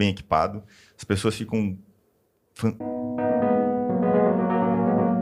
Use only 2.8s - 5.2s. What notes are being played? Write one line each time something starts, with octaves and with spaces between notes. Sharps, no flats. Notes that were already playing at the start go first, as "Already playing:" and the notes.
Already playing: B3 D#4
B3 D#4
A#3 C#4
G#3 B3
F#3 A#3
G#3 B3
G#3 B3
F#3 A#3
F#3 A#3
F#3 A#3
A#3 C#4
A#3 C#4
G#3 B3
F#3 A#3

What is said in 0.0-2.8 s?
bem equipado. As pessoas ficam fan-